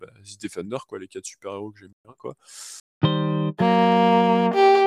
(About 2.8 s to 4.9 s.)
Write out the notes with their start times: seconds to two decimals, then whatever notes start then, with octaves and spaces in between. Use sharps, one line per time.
3.03 D#3 G3 C5
3.60 F#3 A#3
4.54 G4